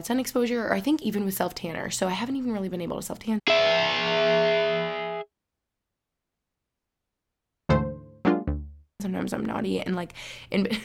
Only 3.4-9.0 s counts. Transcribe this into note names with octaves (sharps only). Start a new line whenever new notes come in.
G#4 E5
D2 G#2 D3 E3 A3 C5
F#3 G#3 A#3 D4 F4
D2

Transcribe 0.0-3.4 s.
sun exposure or I think even with self tanner. So I haven't even really been able to self tan.